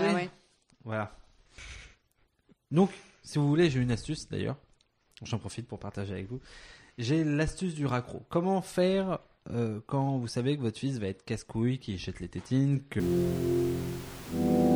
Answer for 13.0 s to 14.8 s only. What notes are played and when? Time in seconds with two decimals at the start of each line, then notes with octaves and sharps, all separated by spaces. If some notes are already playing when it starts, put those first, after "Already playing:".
Already playing: F2 C3 F3
14.27 F2 E3 G3 B3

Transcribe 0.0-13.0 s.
Bah ouais. Voilà. Donc, si vous voulez, j'ai une astuce d'ailleurs. J'en profite pour partager avec vous. J'ai l'astuce du raccro. Comment faire euh, quand vous savez que votre fils va être casse-couille, qu'il jette les tétines, que